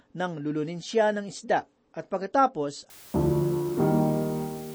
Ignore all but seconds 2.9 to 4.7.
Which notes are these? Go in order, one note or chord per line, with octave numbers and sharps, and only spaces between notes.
D2 D3 F3
D#3 G3 A#3